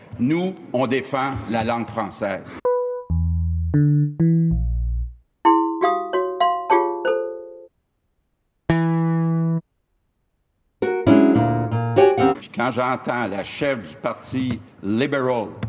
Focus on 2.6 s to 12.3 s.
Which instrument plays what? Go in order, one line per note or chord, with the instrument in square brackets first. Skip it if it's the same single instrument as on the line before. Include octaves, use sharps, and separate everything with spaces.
[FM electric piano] B4
E2
D3
E3
A#1
[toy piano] E4 G#4 C6
F#4 G4 F5 D#6
F#4 C#5
F5 C6
F4 G4 G#4 C#5 A5
A4 C5
[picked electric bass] E3
[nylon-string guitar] F#4 A#4
F#3 G#3 C#4 D4 E4
D2 A#2 D4
A#2
F#4 G4 C#5 G5 G#5
D#2 C4 C#4 G4 F#5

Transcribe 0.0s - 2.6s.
Nous, on défend la langue française.